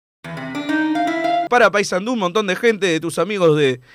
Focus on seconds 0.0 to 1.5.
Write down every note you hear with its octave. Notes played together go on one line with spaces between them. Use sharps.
E2
C3
D4
D#4
F5
E4
F5